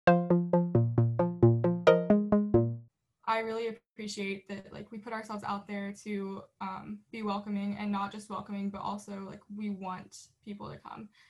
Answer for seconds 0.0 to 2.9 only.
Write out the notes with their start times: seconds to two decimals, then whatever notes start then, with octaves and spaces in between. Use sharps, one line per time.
0.07 F3 C5 F5
0.30 F3
0.53 F3
0.75 A#2
0.98 A#2
1.19 F3
1.43 A#2
1.64 F3
1.87 F3 A#4 D#5
2.10 G#3
2.32 G#3
2.54 A#2